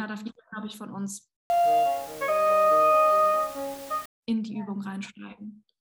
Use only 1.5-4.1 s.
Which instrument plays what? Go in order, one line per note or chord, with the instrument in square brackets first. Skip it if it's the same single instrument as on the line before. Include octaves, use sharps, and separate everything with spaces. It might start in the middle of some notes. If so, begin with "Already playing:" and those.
Already playing: [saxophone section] F5
D#3
C#4
D#3
C#5
G3 D#5
G3
D#3
C#4
G3
C#4
C#4
C#4
D#5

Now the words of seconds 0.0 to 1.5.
da darf jeder, glaube ich, von uns